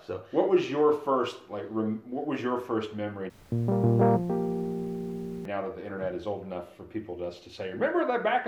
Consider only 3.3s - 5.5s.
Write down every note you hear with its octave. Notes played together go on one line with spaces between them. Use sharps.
A#2
G3 A#3
A#2
G3 A#3
F3
A#3 G4